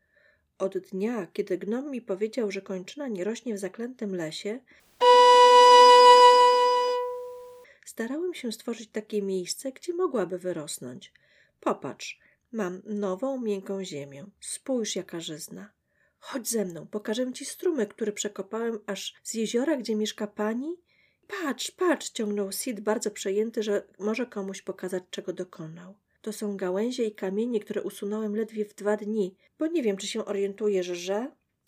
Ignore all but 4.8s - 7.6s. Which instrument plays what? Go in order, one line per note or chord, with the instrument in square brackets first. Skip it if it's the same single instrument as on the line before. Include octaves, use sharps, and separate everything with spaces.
[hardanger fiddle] B4 B5